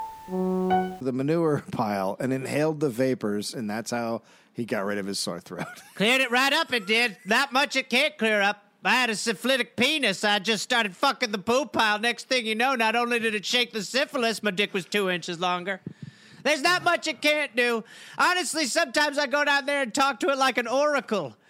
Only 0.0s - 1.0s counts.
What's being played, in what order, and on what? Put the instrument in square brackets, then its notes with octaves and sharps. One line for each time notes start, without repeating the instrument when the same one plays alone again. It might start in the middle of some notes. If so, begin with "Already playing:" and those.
Already playing: [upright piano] A5
[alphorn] F#3
[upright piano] F#5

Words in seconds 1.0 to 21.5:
the manure pile and inhaled the vapors, and that's how he got rid of his sore throat. Cleared it right up, it did. Not much it can't clear up. I had a syphilitic penis. I just started fucking the poo pile. Next thing you know, not only did it shake the syphilis, my dick was two inches longer. There's not much it can't do. Honestly, sometimes I go down there and talk to it like an oracle.